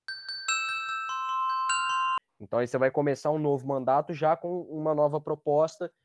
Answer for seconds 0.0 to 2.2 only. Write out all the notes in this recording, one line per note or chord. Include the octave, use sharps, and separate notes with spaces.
G6
G6
E6 G6 E7
G6
E6
C6
C6
G6
F6 G6 F7
C6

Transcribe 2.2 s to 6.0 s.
Então aí você vai começar um novo mandato já com uma nova proposta